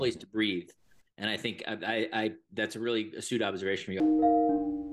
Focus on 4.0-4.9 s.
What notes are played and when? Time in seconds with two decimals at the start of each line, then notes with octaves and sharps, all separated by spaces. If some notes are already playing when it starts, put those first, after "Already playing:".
Already playing: D#4 A#4 F5
4.19 A#4 F5
4.49 D4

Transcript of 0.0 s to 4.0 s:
place to breathe. And I think I, I, I that's a really astute observation from you.